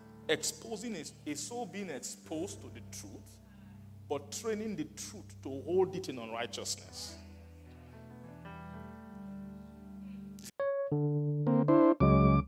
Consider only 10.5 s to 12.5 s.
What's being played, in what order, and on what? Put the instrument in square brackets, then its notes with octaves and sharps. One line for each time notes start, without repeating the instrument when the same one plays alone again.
[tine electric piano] C#5
D3
[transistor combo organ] A#3 C4
D4 E4 C5
[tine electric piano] C#2 F#3 G#3 [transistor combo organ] C#3 D6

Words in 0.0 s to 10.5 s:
exposing a, a soul being exposed to the truth, but training the truth to hold it in unrighteousness. It's